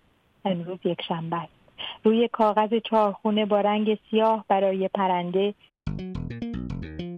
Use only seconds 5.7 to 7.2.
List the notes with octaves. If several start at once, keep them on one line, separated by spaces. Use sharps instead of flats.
G1
F#3
E1
A#2
A#3
B1
F1
D#2
F3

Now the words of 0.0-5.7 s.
امروز یک شنبه. روی کاغذ چهارخونه با رنگ سیاه برای پرنده